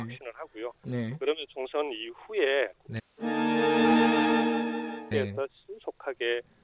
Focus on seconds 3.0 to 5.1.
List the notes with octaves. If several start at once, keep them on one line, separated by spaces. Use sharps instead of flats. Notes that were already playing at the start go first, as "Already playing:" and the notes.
D3 A#3 D#4 A#4 G#5 A5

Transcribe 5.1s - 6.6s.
국회에서 신속하게